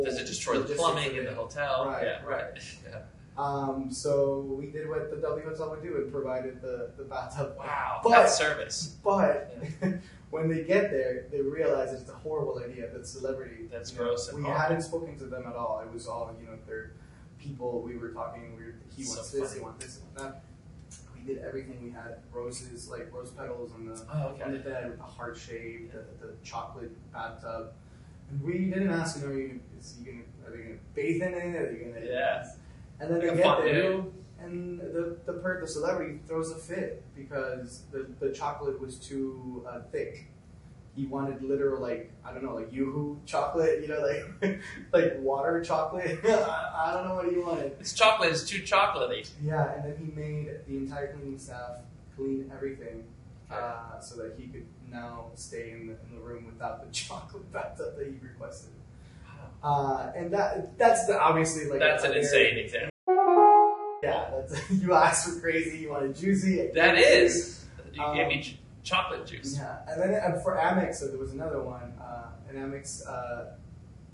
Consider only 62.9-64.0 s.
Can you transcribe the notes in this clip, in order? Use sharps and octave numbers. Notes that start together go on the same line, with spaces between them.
F#4
G4
F4
G#4